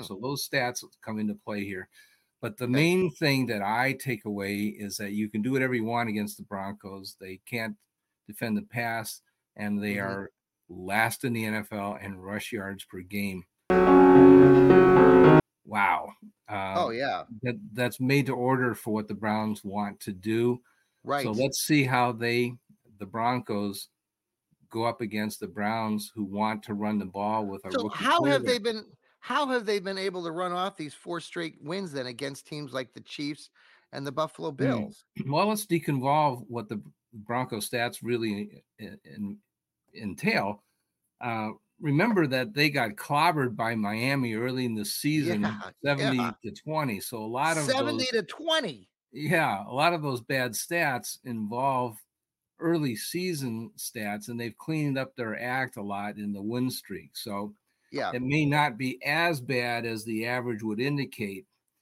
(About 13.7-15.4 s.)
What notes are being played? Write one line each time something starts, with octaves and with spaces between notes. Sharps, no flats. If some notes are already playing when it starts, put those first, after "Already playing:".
Already playing: F2 F#3
C#4
C#3
C#3
F#3
F2
D#3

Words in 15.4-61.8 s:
Wow. Uh, oh yeah, that, that's made to order for what the Browns want to do. right. So let's see how they, the Broncos, go up against the Browns who want to run the ball with a So how have they been? How have they been able to run off these four straight wins then against teams like the Chiefs and the Buffalo Bills? Well, let's deconvolve what the Bronco stats really in, in, entail. Uh, remember that they got clobbered by Miami early in the season, Yeah, 70 yeah. to 20. So a lot of Seventy those, to twenty. yeah, a lot of those bad stats involve early season stats, and they've cleaned up their act a lot in the win streak. So Yeah, it may not be as bad as the average would indicate,